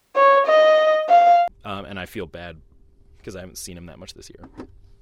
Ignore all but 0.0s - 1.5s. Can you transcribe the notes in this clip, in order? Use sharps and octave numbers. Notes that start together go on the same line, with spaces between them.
C#5
D#5
F5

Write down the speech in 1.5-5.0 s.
um, and I feel bad because I haven't seen him that much this year.